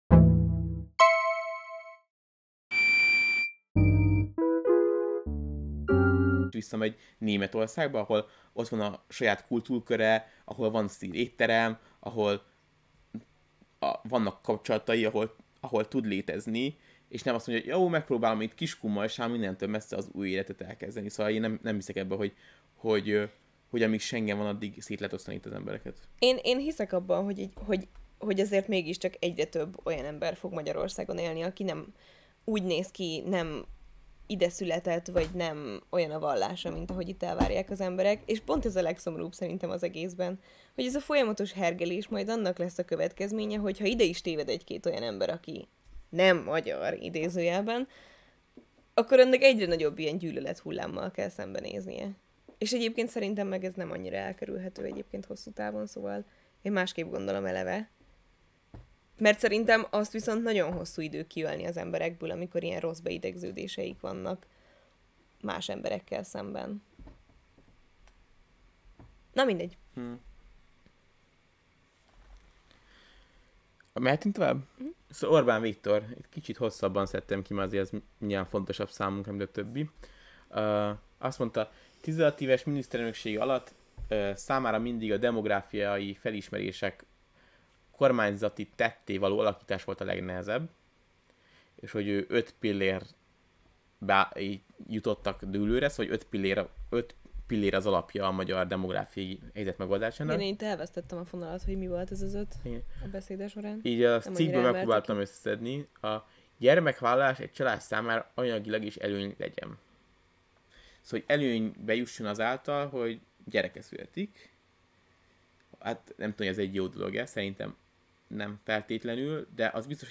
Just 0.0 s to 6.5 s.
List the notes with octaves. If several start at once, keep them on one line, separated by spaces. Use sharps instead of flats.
D2 G#2 E3
E5 C6 C#7
D7
A1 G2 D#4 D7
E4 B4
F4 G#4 B4
D2
F#2 F#3 C4 C#4 G4 F6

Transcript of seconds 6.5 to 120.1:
visszamegy Németországba, ahol ott van a saját kultúrköre, ahol van szír étterem, ahol a, vannak kapcsolatai, ahol, ahol tud létezni, és nem azt mondja, hogy jó, megpróbálom itt Kiskunmalsán mindentől messze az új életet elkezdeni. Szóval én nem, nem hiszek ebbe, hogy, hogy hogy amíg Schengen van, addig szét lehet osztani az embereket. Én, én hiszek abban, hogy, hogy, hogy azért mégiscsak egyre több olyan ember fog Magyarországon élni, aki nem úgy néz ki, nem ide született, vagy nem olyan a vallása, mint ahogy itt elvárják az emberek, és pont ez a legszomorúbb szerintem az egészben, hogy ez a folyamatos hergelés majd annak lesz a következménye, hogy ha ide is téved egy-két olyan ember, aki nem magyar idézőjelben, akkor ennek egyre nagyobb ilyen gyűlölet hullámmal kell szembenéznie. És egyébként szerintem meg ez nem annyira elkerülhető egyébként hosszú távon, szóval én másképp gondolom eleve. Mert szerintem azt viszont nagyon hosszú idő kiölni az emberekből, amikor ilyen rossz beidegződéseik vannak más emberekkel szemben. Na mindegy. Hmm. Mehetünk tovább? Mm. Szóval Orbán Viktor, egy kicsit hosszabban szedtem ki, mert azért ez nyilván fontosabb számunkra, mint a többi. Uh, azt mondta, 16 éves miniszterelnökség alatt ö, számára mindig a demográfiai felismerések kormányzati tetté való alakítás volt a legnehezebb, és hogy ő öt pillér így jutottak dőlőre, szóval öt pillér, öt pillér az alapja a magyar demográfiai helyzet megoldásának. Én itt elvesztettem a fonalat, hogy mi volt ez az öt Igen. a beszéde során. Így a cikkből megpróbáltam összeszedni. A gyermekvállalás egy család számára anyagilag is előny legyen. Szóval, hogy előnybe jusson azáltal, hogy gyereke születik. Hát nem tudom, hogy ez egy jó dolog-e, szerintem nem feltétlenül, de az biztos,